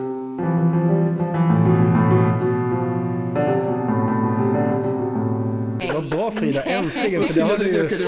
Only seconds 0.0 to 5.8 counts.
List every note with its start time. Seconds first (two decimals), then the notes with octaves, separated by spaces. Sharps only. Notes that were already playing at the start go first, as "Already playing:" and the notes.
Already playing: C3
0.38 F3
0.43 E3
0.58 E3
0.73 F3
0.89 G3
1.20 F3
1.34 E3
1.50 A2
1.65 B2
1.80 B2
1.95 A2
2.11 B2
2.41 B2
2.71 F3
3.36 D3
3.47 C3
3.68 B2
3.88 A2
4.08 A2
4.23 B2
4.39 C3
4.54 D3
4.69 C3
4.84 C3
4.99 B2
5.15 A2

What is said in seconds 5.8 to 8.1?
Nej. Vad bra Frida, Nej. äntligen! För det har du ju,